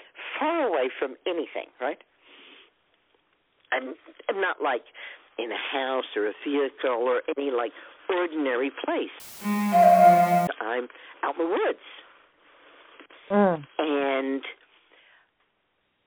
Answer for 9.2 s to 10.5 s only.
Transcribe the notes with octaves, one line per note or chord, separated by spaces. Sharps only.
G#3
F#3 F5
D#5
F5
F3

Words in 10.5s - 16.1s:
I'm out in the woods. Mm. And